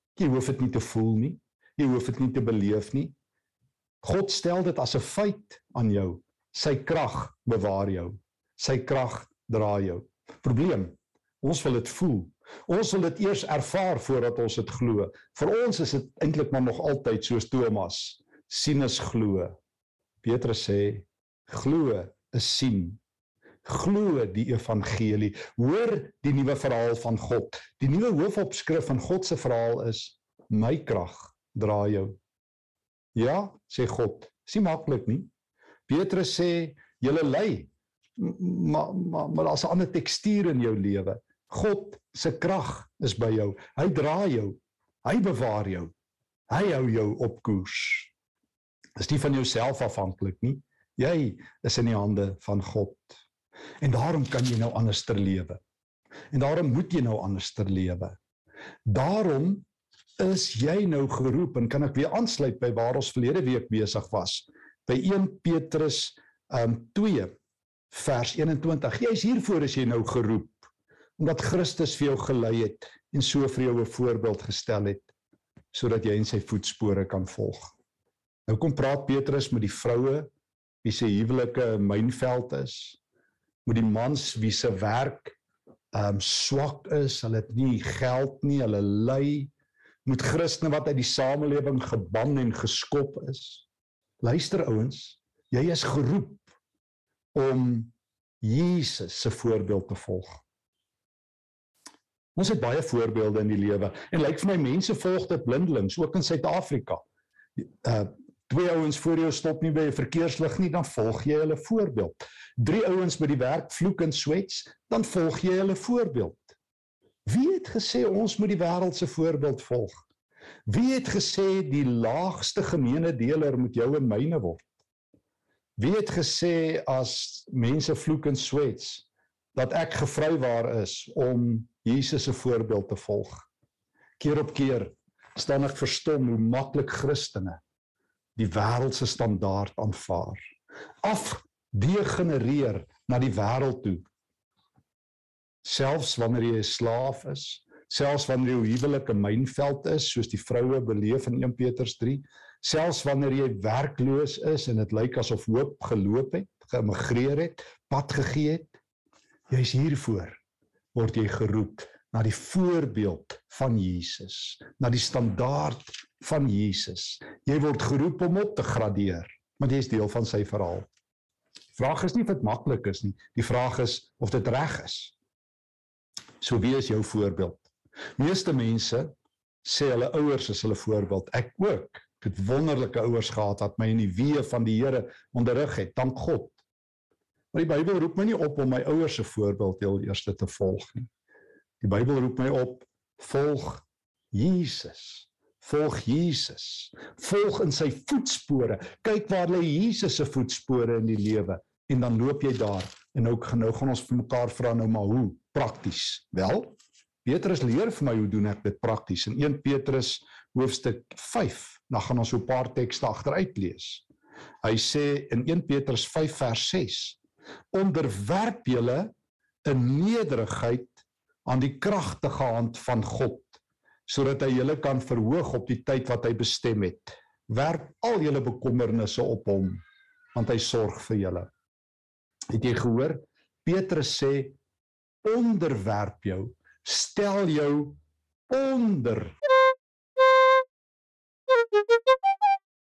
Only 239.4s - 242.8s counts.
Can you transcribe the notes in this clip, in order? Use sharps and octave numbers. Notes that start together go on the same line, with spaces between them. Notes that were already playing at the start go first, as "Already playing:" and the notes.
D5
C5
C5
C5
A#4
G#4
A#4
C5
G5
G#5
G5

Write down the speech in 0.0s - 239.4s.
Jy hoef dit nie te voel nie. Jy hoef dit nie te beleef nie. God stel dit as 'n feit aan jou. Sy krag bewaar jou. Sy krag dra jou. Probleem ons wil dit voel. Ons wil dit eers ervaar voordat ons dit glo. Vir ons is dit eintlik maar nog altyd soos Thomas sien is glo. Petrus sê glo is sien. Glo die evangelie. Hoor die nuwe verhaal van God. Die nuwe hoofopskrif van God se verhaal is my krag dra jou. Ja sê God. Is nie maklik nie. Petrus sê julle ly maar maar maar daar's 'n ander tekstuur in jou lewe. God se krag is by jou. Hy dra jou. Hy bewaar jou. Hy hou jou op koers. Is nie van jouself afhanklik nie Jy is in die hande van God. En daarom kan jy nou anderster lewe. En daarom moet jy nou anderster lewe. Daarom is jy nou geroep en kan ek weer aansluit by waar ons verlede week besig was by 1 Petrus um 2 vers 21. Jy is hiervoor as jy nou geroep omdat Christus vir jou gelei het en so vir jou 'n voorbeeld gestel het sodat jy in sy voetspore kan volg. Nou kom praat Petrus met die vroue wie se huwelike mynveld is met die mans wie se werk ehm um, swak is, hulle het nie geld nie, hulle ly moet Christene wat uit die samelewing geban en geskop is. Luister ouens, jy is geroep om Jesus se voorbeeld te volg. Ons het baie voorbeelde in die lewe en lyk vir my mense volg dit blindelings ook in Suid-Afrika. Uh twee ouens voor jou stop nie by 'n verkeerslig nie, dan volg jy hulle voorbeeld. Drie ouens by die werk vloek en swets, dan volg jy hulle voorbeeld. Wie het gesê ons moet die wêreld se voorbeeld volg? Wie het gesê die laagste gemeene deler moet jou en myne word? Wie het gesê as mense vloek en swets dat ek gevrywaar is om Jesus se voorbeeld te volg? Keer op keer staan ek verstom hoe maklik Christene die wêreldse standaard aanvaar. Af degenereer na die wêreld toe. Selfs wanneer jy 'n slaaf is, selfs wanneer jou huwelik 'n mynveld is soos die vroue beleef in 1 Petrus 3 selfs wanneer jy werkloos is en dit lyk asof hoop geloop het geëmigreer het pad gegee het jy's hiervoor word jy geroep na die voorbeeld van Jesus na die standaard van Jesus jy word geroep om op te gradeer want jy is deel van sy verhaal die vraag is nie of dit maklik is nie die vraag is of dit reg is so wie is jou voorbeeld Meeste mense sê hulle ouers is hulle voorbeeld. Ek ook. Ek het wonderlike ouers gehad wat my in die weë van die Here onderrig het. Dank God. Maar die Bybel roep my nie op om my ouers se voorbeeld heel eers te volg nie. Die Bybel roep my op volg Jesus. Volg Jesus. Volg in sy voetspore. Kyk waar lê Jesus se voetspore in die lewe en dan loop jy daar. En nou nou gaan ons vir mekaar vra nou maar hoe prakties. Wel, Petrus leer vir my hoe doen ek dit prakties in 1 Petrus hoofstuk 5. Dan gaan ons so 'n paar tekste agteruit lees. Hy sê in 1 Petrus 5 vers 6: Onderwerp julle in nederigheid aan die kragtige hand van God sodat hy julle kan verhoog op die tyd wat hy bestem het. Werp al julle bekommernisse op hom want hy sorg vir julle. Het jy gehoor? Petrus sê onderwerp jou stel jou onder